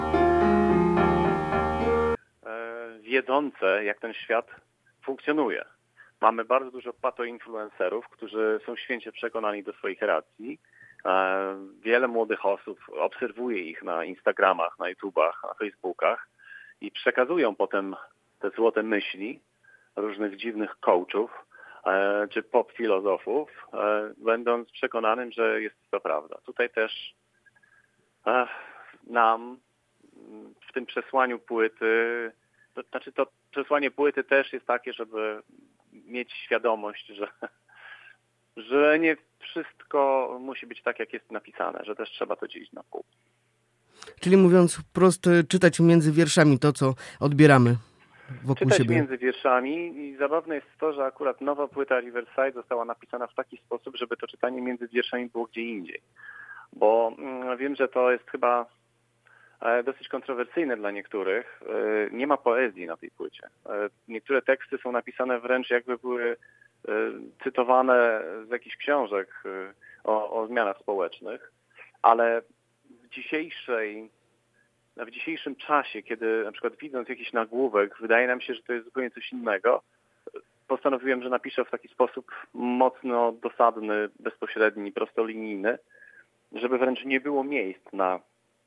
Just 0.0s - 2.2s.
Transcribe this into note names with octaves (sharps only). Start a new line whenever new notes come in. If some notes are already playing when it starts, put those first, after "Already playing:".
Already playing: D#2
F4
G#3
F3
D#2
D#2
D#2
A#3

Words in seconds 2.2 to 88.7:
e, wiedzące, jak ten świat funkcjonuje. Mamy bardzo dużo patoinfluencerów, którzy są święcie przekonani do swoich racji. E, wiele młodych osób obserwuje ich na Instagramach, na YouTubach, na Facebookach i przekazują potem te złote myśli różnych dziwnych coachów e, czy pop filozofów, e, będąc przekonanym, że jest to prawda. Tutaj też nam w tym przesłaniu płyty, to znaczy to przesłanie płyty też jest takie, żeby mieć świadomość, że, że nie wszystko musi być tak, jak jest napisane, że też trzeba to dzielić na pół. Czyli mówiąc wprost, czytać między wierszami to, co odbieramy wokół czytać siebie. między wierszami i zabawne jest to, że akurat nowa płyta Riverside została napisana w taki sposób, żeby to czytanie między wierszami było gdzie indziej. Bo mm, wiem, że to jest chyba dosyć kontrowersyjne dla niektórych. E, nie ma poezji na tej płycie. E, niektóre teksty są napisane wręcz jakby były cytowane z jakichś książek o, o zmianach społecznych, ale dzisiejszej, w dzisiejszym czasie, kiedy na przykład widząc jakiś nagłówek, wydaje nam się, że to jest zupełnie coś innego, postanowiłem, że napiszę w taki sposób mocno dosadny, bezpośredni, prostolinijny, żeby wręcz nie było miejsc na